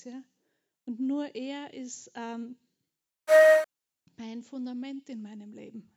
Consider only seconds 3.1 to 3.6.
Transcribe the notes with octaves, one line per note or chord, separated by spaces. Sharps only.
D#5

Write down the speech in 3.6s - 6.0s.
mein Fundament in meinem Leben.